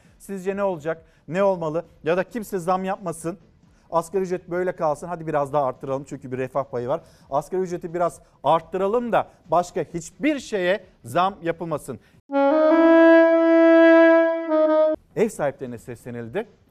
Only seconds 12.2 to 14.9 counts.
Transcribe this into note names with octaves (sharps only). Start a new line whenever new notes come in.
C#4
D#4
E4
E4
D#4
D#4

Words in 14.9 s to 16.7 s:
Ev sahiplerine seslenildi.